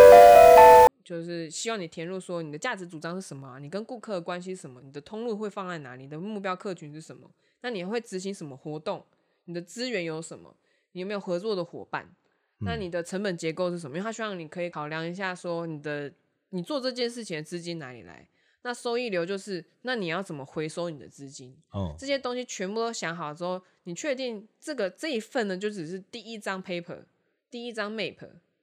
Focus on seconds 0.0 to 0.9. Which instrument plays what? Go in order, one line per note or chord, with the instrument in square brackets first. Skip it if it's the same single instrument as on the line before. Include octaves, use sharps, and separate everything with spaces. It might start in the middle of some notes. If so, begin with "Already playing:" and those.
Already playing: [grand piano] B4 [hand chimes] D5
[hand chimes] F5
E5
A5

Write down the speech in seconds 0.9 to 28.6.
就是希望你填入说你的价值主张是什么啊？你跟顾客的关系是什么？你的通路会放在哪里？你的目标客群是什么？那你会执行什么活动？你的资源有什么？你有没有合作的伙伴？那你的成本结构是什么？因为他希望你可以考量一下，说你的你做这件事情的资金哪里来？那收益流就是那你要怎么回收你的资金？哦，这些东西全部都想好之后，你确定这个这一份呢，就只是第一张 paper，第一张 map。